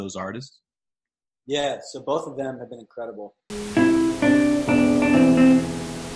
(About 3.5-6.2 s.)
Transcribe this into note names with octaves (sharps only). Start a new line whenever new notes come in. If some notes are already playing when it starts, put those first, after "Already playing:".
Already playing: G#3
C3 E4
C3 D4
E1 D4
D4
E3 C4
C4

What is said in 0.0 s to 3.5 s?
those artists? Yeah, so both of them have been incredible.